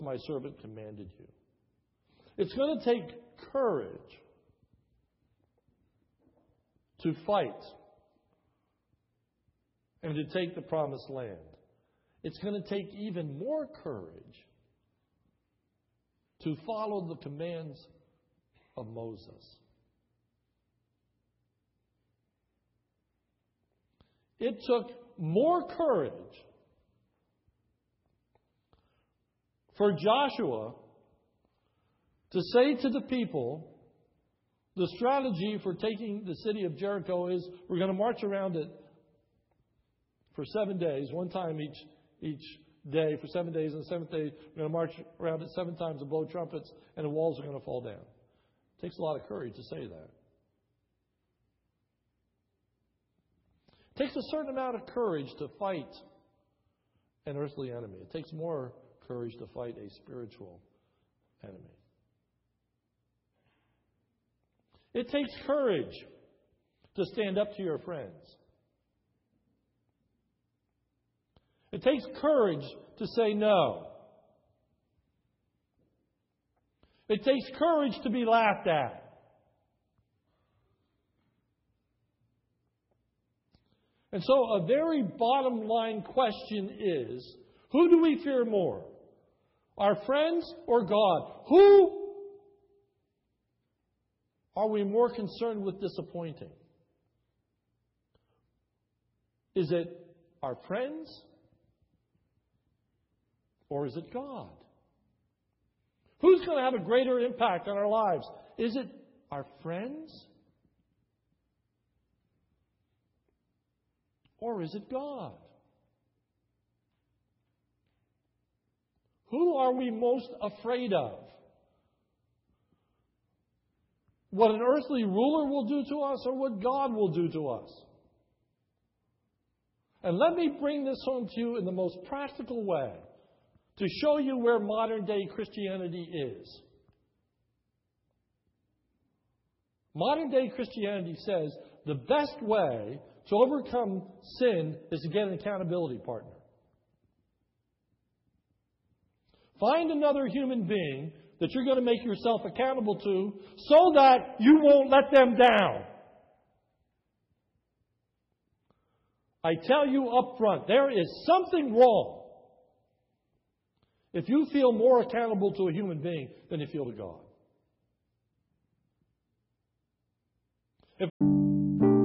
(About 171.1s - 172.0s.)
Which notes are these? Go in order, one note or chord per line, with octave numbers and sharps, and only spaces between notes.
D2 D3 G3 D4
B2 A3 D4 G4